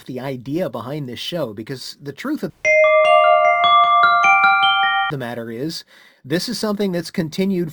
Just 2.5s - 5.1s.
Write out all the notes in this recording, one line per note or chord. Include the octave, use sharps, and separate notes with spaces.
D#5 C7
D6
F5 D6
F6
C7
D6
D6
F6
G5 D7
F6
G7
A#6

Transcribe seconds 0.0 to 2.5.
the idea behind this show because the truth of